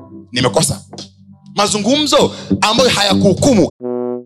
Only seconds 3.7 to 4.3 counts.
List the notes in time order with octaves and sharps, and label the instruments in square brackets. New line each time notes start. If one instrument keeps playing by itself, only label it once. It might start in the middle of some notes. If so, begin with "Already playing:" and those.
[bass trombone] B2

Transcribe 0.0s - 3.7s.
Nimekosa mazungumzo ambayo hayakuhukumu.